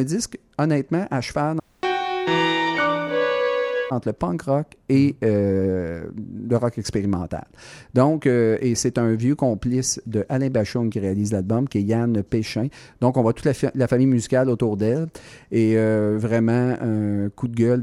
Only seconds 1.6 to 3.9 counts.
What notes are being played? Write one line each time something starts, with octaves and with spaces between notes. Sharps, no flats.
F#4 G5
E3 A#5 D6
D4 D6 F#6 C#7
B4 C#5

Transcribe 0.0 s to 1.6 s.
disque, honnêtement, à cheval